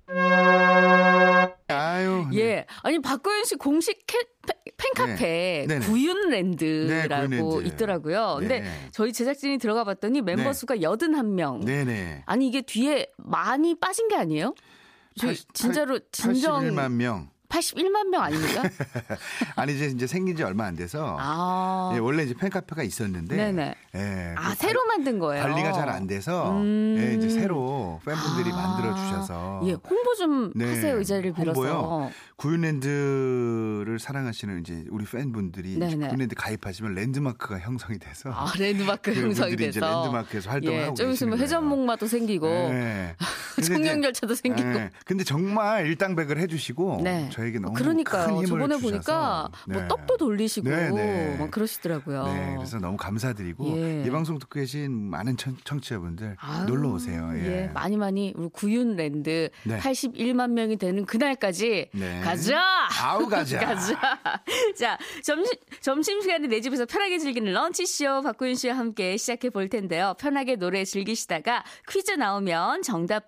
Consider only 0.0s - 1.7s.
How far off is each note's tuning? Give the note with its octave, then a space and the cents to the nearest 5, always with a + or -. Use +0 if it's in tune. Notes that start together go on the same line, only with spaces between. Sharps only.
F#3 -15 C5 +45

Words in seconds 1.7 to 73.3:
아유 네. 예. 아니 박구윤 씨 공식 캐, 팬카페 네. 구윤랜드라고 네, 있더라고요. 네. 근데 저희 제작진이 들어가 봤더니 멤버 네. 수가 81명. 네네. 아니 이게 뒤에 많이 빠진 게 아니에요? 80, 진짜로 진정 81만 명. 81만 명 아닙니까? 아니 이제 이제 생긴 지 얼마 안 돼서 아. 예, 원래 이제 팬카페가 있었는데 네네. 예, 아그 새로 만든 거예요. 관리가 잘안 돼서 음. 예, 이제 새로 팬분들이 아. 만들어 주셔서 예, 홍보 좀 네. 하세요. 이 자리를 빌어서. 홍보요. 구윤랜드를 사랑하시는 이제 우리 팬분들이 구윤랜드 가입하시면 랜드마크가 형성이 돼서 아, 랜드마크 형성이 돼서 이제 랜드마크에서 활동을 예, 하고 좀 있으면 회전목마도 생기고 네. 송년열차도 생기고. 네. 근데 정말 일당백을 해주시고 네. 저에게 너무 그러니까요. 큰 힘을 저번에 주셔서. 보니까 뭐 네. 떡도 돌리시고 네, 네. 막 그러시더라고요. 네, 그래서 너무 감사드리고 예. 이 방송 듣고 계신 많은 청, 취자분들 놀러 오세요. 예. 예. 많이 많이 우리 구윤랜드 81만 명이 되는 그날까지 가자. 아우 가자. 가자. 자 점심 점심시간에 내 집에서 편하게 즐기는 런치쇼 박구윤 씨와 함께 시작해 볼 텐데요. 편하게 노래 즐기시다가 퀴즈 나오면 정답